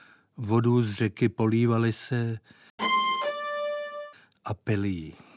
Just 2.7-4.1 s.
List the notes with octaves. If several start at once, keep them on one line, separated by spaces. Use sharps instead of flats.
C6
D5